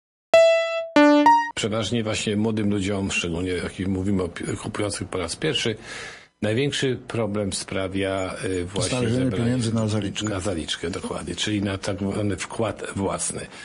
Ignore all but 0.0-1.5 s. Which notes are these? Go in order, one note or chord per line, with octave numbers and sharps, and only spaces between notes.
E5
D4
A#5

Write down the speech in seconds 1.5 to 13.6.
Przeważnie właśnie młodym ludziom, szczególnie jak mówimy o kupujących po raz pierwszy, Największy problem sprawia y, właśnie Znalezienie pieniędzy na zaliczkę. Na zaliczkę, dokładnie, czyli na tak zwany wkład własny.